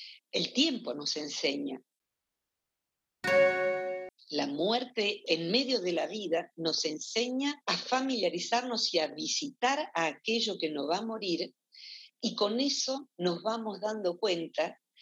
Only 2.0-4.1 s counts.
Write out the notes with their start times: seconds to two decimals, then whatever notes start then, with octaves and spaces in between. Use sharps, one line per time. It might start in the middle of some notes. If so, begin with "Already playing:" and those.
3.24 F#4 C#5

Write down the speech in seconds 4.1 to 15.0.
La muerte en medio de la vida nos enseña a familiarizarnos y a visitar a aquello que nos va a morir y con eso nos vamos dando cuenta